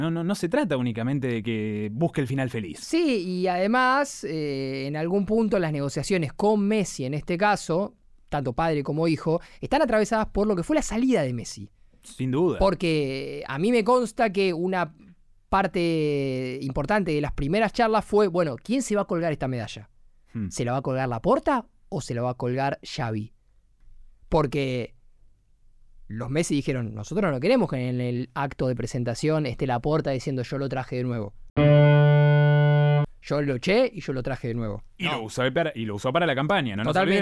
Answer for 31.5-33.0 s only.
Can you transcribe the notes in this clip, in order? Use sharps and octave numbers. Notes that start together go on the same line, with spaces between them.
D3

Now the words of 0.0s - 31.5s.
No, no, no se trata únicamente de que busque el final feliz. Sí, y además, eh, en algún punto las negociaciones con Messi, en este caso, tanto padre como hijo, están atravesadas por lo que fue la salida de Messi. Sin duda. Porque a mí me consta que una parte importante de las primeras charlas fue, bueno, ¿quién se va a colgar esta medalla? Hmm. ¿Se la va a colgar la Porta o se la va a colgar Xavi? Porque los Messi dijeron, nosotros no queremos que en el acto de presentación esté la Porta diciendo yo lo traje de nuevo.